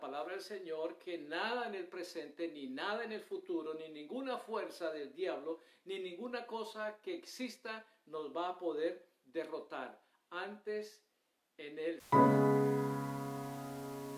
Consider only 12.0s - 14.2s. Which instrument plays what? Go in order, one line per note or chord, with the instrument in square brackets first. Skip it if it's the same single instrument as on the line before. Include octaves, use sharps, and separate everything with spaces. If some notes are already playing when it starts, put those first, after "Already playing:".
[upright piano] C#3 G#3 B3 B5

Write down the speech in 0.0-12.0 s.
palabra del Señor que nada en el presente, ni nada en el futuro, ni ninguna fuerza del diablo, ni ninguna cosa que exista nos va a poder derrotar. Antes en el